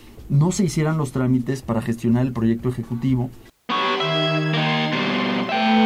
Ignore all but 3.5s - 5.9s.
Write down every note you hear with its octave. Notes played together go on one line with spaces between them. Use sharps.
B3 G4 C#5 B5 C6
D#3 E5 G#6
A#3 D#4 C6
B2 G3
A3 B4 E5 G5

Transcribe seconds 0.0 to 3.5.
no se hicieran los trámites para gestionar el proyecto ejecutivo